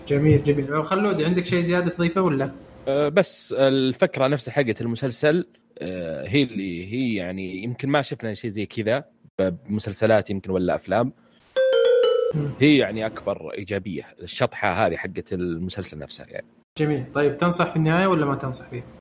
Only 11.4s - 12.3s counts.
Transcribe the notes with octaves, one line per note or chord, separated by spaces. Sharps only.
C5
A#4
B4
A4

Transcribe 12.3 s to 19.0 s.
هي يعني أكبر إيجابية الشطحة هذه حقت المسلسل نفسها يعني جميل طيب تنصح في النهاية ولا ما تنصح فيه؟